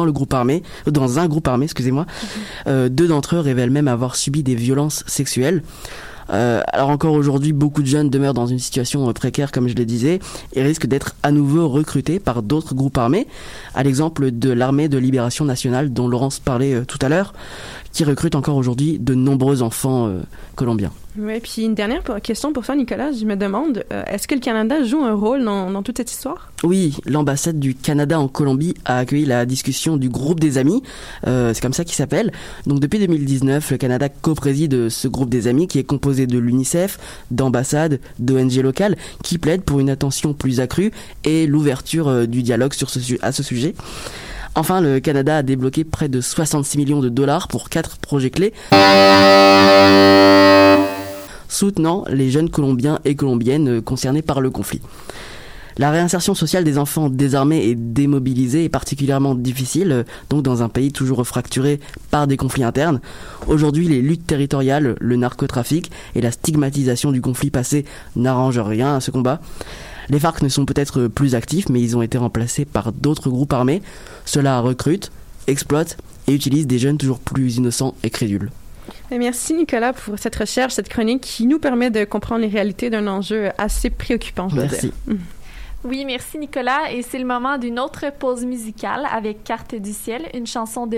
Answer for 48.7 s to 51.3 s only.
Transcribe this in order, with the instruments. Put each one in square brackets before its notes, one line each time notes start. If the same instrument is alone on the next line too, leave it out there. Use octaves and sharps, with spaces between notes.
[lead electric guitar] D4 G4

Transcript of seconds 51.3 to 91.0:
soutenant les jeunes Colombiens et Colombiennes concernés par le conflit. La réinsertion sociale des enfants désarmés et démobilisés est particulièrement difficile, donc dans un pays toujours fracturé par des conflits internes. Aujourd'hui, les luttes territoriales, le narcotrafic et la stigmatisation du conflit passé n'arrangent rien à ce combat. Les FARC ne sont peut-être plus actifs, mais ils ont été remplacés par d'autres groupes armés. Cela recrute, exploite et utilise des jeunes toujours plus innocents et crédules. Merci, Nicolas, pour cette recherche, cette chronique qui nous permet de comprendre les réalités d'un enjeu assez préoccupant, je Merci. dire. Oui, merci Nicolas. Et c'est le moment d'une autre pause musicale avec Carte du ciel, une chanson de